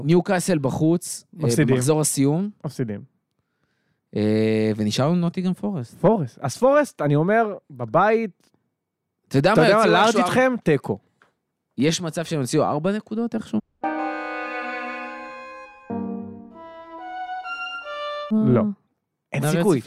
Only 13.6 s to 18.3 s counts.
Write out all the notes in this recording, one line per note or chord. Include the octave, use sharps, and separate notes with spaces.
B3 D#4 D5 G5
C5 G#5
G2 A#3
E4
F#5
F6
D5